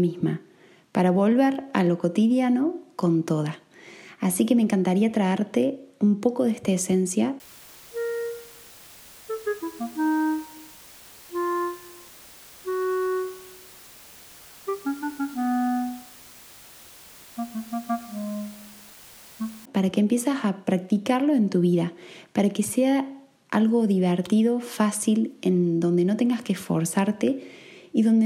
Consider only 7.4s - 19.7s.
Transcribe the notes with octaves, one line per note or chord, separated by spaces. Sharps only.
A#4
A4
G#4
E4
A#3
D#4
F4
F#4
G4
C#4
D4
C#4
B3
A#3
A3
A#3
A#3
G#3
A3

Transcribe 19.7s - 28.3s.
para que empieces a practicarlo en tu vida, para que sea algo divertido, fácil, en donde no tengas que esforzarte y donde